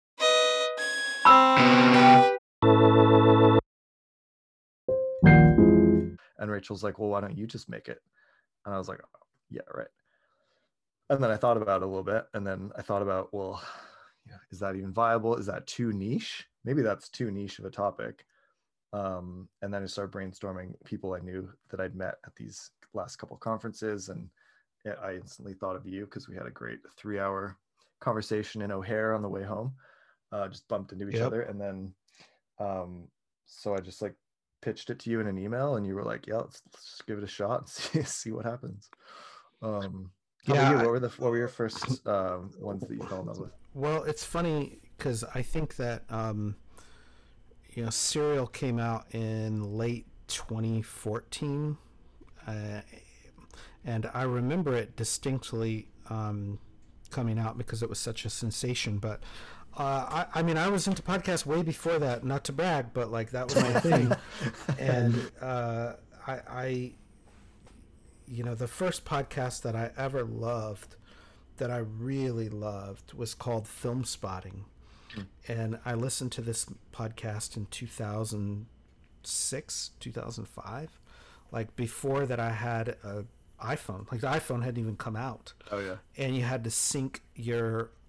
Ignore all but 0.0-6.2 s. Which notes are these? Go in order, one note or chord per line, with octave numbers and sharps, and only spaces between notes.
B4 D#5
G#6
C4 B5 E6
C3 B3
G4 B4
A2 C#4 E4 A4 B4 A5
C5
D#1 A#1 D#2 F#5 G6 C7
F2 E3 F3 G#3